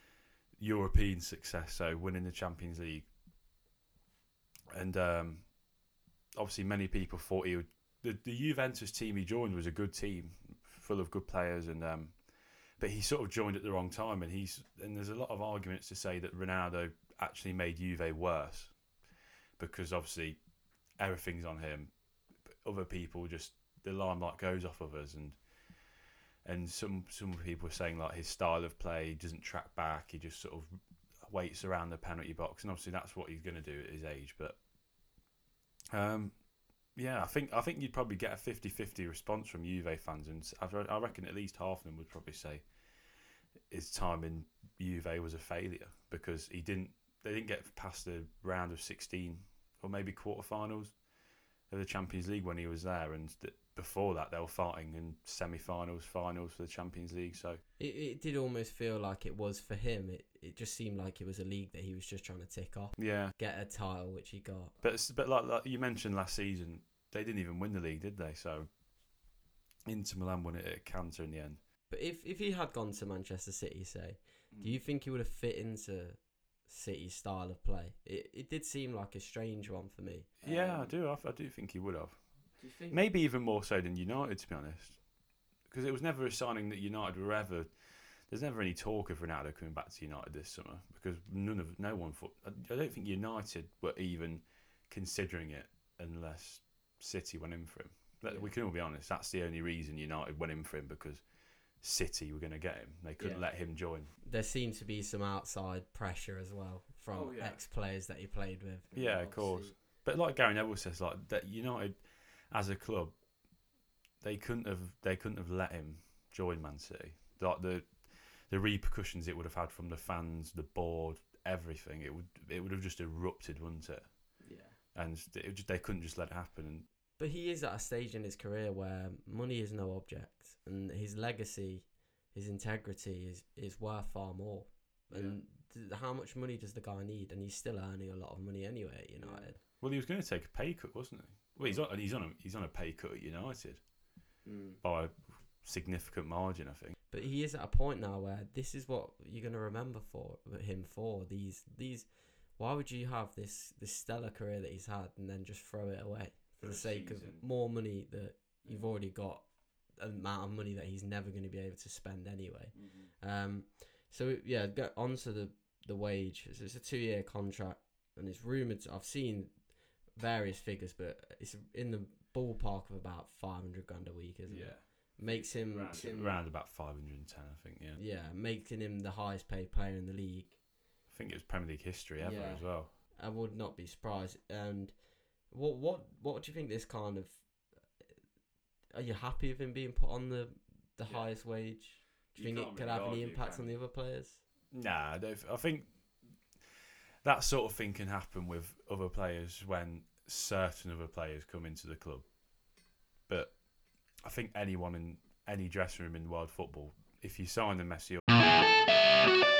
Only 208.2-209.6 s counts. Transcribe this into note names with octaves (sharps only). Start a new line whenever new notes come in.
A#2
E4 G#4
A4
G3 E5
F#4
D5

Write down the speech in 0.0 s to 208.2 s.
European success, so winning the Champions League, and um, obviously many people thought he would. The, the Juventus team he joined was a good team, full of good players, and um, but he sort of joined at the wrong time, and he's and there's a lot of arguments to say that Ronaldo actually made Juve worse because obviously everything's on him. Other people just the limelight goes off of us, and and some some people are saying like his style of play doesn't track back. He just sort of waits around the penalty box, and obviously that's what he's going to do at his age. But um, yeah, I think I think you'd probably get a 50-50 response from Juve fans, and I reckon at least half of them would probably say his time in Juve was a failure because he didn't. They didn't get past the round of sixteen or maybe quarterfinals of the Champions League when he was there, and th- before that they were fighting in semi-finals, finals for the Champions League. So It, it did almost feel like it was for him. It it just seemed like it was a league that he was just trying to tick off, yeah, get a title, which he got. but it's- but like, like you mentioned last season, they didn't even win the league, did they? So Inter Milan won it at Cantor in the end. But if if he had gone to Manchester City, say, do hmm. you think he would have fit into City's style of play? It it did seem like a strange one for me. Yeah, I Um, do. I, I do think he would have. Do you think? Maybe even more so than United, to be honest, because it was never a signing that United were ever. There's never any talk of Ronaldo coming back to United this summer because none of no one thought. I I don't think United were even considering it unless City went in for him. Yeah. We can all be honest. That's the only reason United went in for him because City were going to get him. They couldn't Yeah. let him join. There seemed to be some outside pressure as well from Oh, yeah. ex players that he played with. Yeah, of course. But like Gary Neville says, like that United as a club, they couldn't have they couldn't have let him join Man City. Like the the repercussions it would have had from the fans, the board, everything. It would it would have just erupted, wouldn't it? Yeah. And it would just, they couldn't just let it happen. And But he is at a stage in his career where money is no object, and his legacy, his integrity is is worth far more. And th- how much money does the guy need? And he's still earning a lot of money anyway at United. well, he was going to take a pay cut, wasn't he? Well, he's on he's on a, he's on a pay cut at United mm. by a significant margin, I think. But he is at a point now where this is what you're gonna remember for him for these these. Why would you have this this stellar career that he's had and then just throw it away for, the sake season. of more money that you've already got, an amount of money that he's never going to be able to spend anyway. Um, so yeah, go on to the the wage. So it's a two year contract, and it's rumored. I've seen various figures, but it's in the ballpark of about five hundred grand a week, isn't it? Makes him, Around, him around about 510, I think. Yeah, yeah, making him the highest paid player in the league. I think it was Premier League history ever Yeah. as well. I would not be surprised. And what what what do you think? This kind of are you happy with him being put on the the Yeah. highest wage? Do you, You think it could really have any impact on the other players? Nah, I I think that sort of thing can happen with other players when certain other players come into the club. But I think anyone in any dressing room in world football, if you sign the Messi